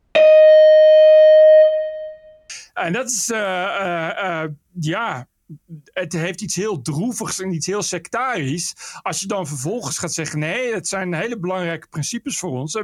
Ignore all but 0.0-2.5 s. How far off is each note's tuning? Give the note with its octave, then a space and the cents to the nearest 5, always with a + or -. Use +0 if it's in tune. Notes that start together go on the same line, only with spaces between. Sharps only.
D#5 -5